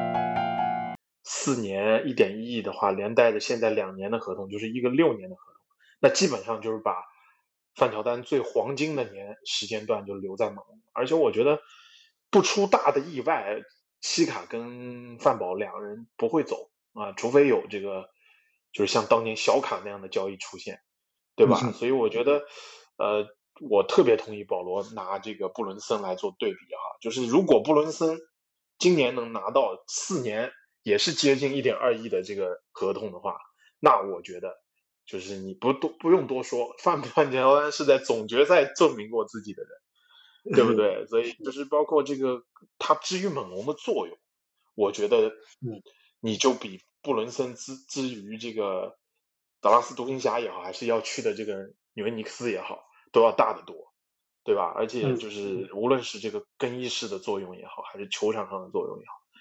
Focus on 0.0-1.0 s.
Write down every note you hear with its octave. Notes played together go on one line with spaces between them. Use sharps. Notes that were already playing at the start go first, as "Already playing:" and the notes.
Already playing: A#2 F3 E5 F5 G5
F#5 G#5
F5 G5
F#5 G#5